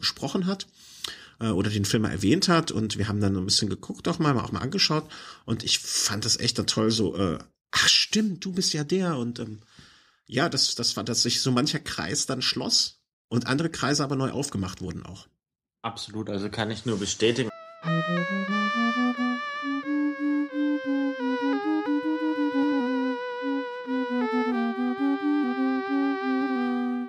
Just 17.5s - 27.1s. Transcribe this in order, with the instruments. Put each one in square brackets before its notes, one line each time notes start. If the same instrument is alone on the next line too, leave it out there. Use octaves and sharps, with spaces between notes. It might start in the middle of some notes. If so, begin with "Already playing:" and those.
Already playing: [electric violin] E5
[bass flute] E3 [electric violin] D#5
[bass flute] F3
[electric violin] C#5
[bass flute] G3
G3
[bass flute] G#3 [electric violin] D5
[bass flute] A#3
B3
[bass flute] B3 [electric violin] D5
[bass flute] C#4
[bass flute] D4 [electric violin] C#5
[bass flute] D4
[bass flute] D4 [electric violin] C5
[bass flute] C#4
[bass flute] C4 [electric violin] B4
[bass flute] C#4
[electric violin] G#4
[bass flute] D#4
[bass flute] D4 [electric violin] B4
[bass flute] D#4
D#4
D4
C#4
D4
C#4
B3
C4
C#4
[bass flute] C4 [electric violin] B4
[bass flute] B3
[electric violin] A4
[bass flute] B3
B3
[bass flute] A#3 [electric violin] G4
[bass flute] B3
C#4
D4
B3
C4
C#4
C4
C#4
C4
B3